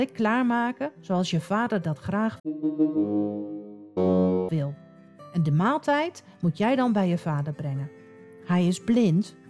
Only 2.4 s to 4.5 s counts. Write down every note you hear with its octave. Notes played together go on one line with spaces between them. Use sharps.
D#3
D#3
D#3
G#2
F#2